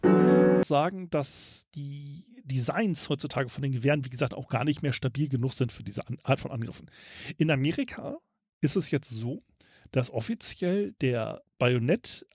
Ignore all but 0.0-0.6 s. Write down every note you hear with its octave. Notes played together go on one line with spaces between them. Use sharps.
E2 D3 F#3 F#4
B3
C#4